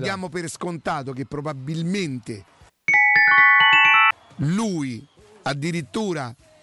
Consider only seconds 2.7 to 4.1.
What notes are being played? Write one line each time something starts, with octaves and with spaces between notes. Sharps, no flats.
C#7
G#5 B6
A6
C#6 F#6
B6
A5 F#7
E7
D7
E6